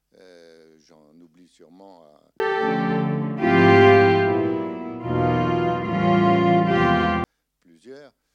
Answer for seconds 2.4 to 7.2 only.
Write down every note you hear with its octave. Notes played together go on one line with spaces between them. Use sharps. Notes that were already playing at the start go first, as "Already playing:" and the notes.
Already playing: G4 A4
D3 F3 A3 C#4
G#2 F3 A3 C4 E4 F4 G4
A#2 F#3 B3 E4
E2 B2 F#3 A#3 D#4 F4
A2 E3 G3 A#3 C#4 F4
E2 C3 F3 G#3 B3 F4 G4